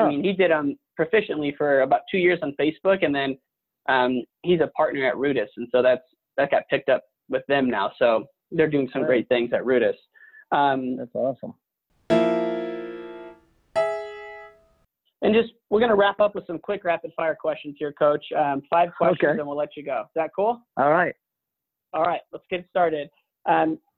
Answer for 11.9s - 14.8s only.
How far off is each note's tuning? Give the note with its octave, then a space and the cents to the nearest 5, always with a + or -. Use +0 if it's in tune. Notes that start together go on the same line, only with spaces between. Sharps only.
F3 +0 A#3 +0 E4 +0
G#4 +0 E5 -10